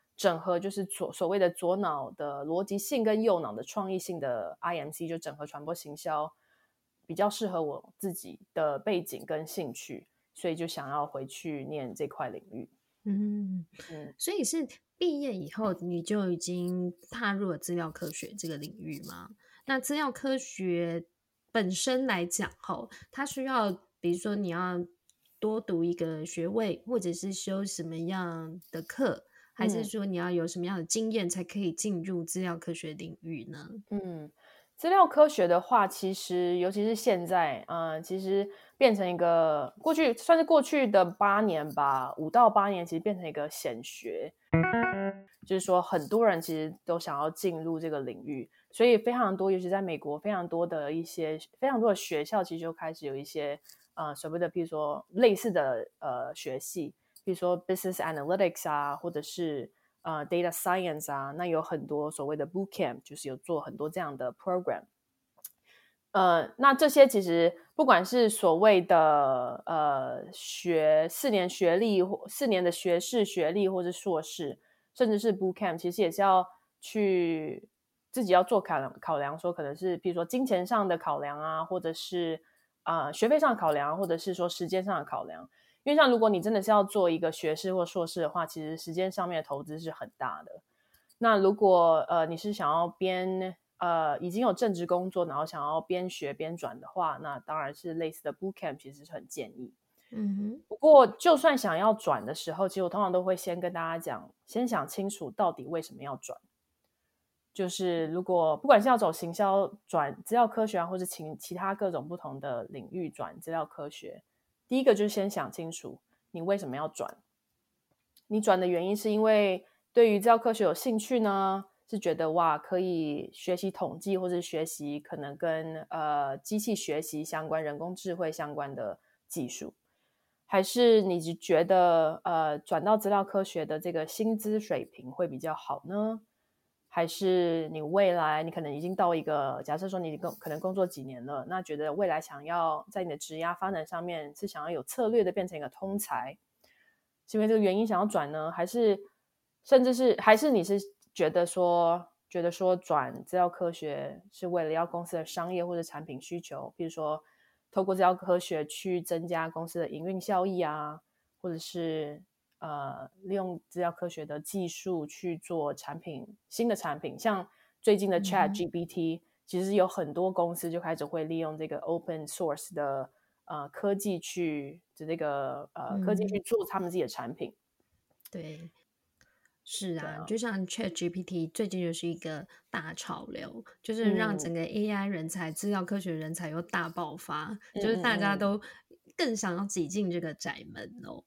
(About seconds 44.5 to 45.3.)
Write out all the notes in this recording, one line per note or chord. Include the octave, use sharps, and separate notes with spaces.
E3
F#4
A#3
F#4
G3